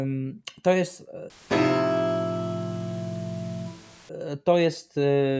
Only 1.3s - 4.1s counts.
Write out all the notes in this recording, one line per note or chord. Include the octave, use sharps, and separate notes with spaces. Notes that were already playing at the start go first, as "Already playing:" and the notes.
A2 C3 F3 D#4 E4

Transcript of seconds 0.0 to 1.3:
to jest,